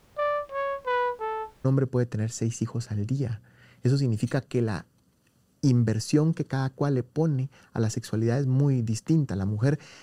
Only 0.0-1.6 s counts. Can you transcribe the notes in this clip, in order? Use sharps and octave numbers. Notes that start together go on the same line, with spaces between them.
D5
C#5
B4
A4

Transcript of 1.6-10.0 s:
hombre puede tener seis hijos al día. Eso significa que la inversión que cada cual le pone a la sexualidad es muy distinta. La mujer